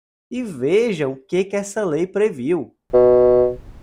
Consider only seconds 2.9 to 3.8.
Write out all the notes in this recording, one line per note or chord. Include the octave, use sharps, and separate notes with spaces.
B2